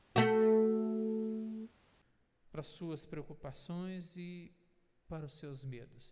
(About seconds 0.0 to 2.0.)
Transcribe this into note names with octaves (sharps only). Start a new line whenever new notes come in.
A3 F#4